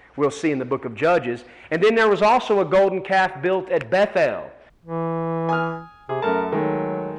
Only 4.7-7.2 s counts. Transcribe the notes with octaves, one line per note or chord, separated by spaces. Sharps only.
E3
G#5 D#6 F6
C3 G#4
F#2 A3 A#4 A5
D#3 F#3 G#3 A3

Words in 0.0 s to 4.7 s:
We'll see in the book of Judges. And then there was also a golden calf built at Bethel.